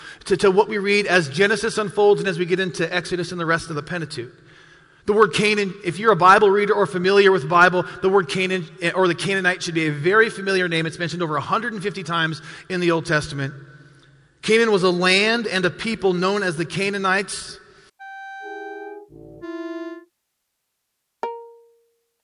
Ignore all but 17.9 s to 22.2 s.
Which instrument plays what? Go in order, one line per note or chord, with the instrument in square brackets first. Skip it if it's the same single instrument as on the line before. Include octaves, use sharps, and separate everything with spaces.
[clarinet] G5
[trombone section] E4 G4 G#4
A1 D3
[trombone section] E4 [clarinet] F4
[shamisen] A#4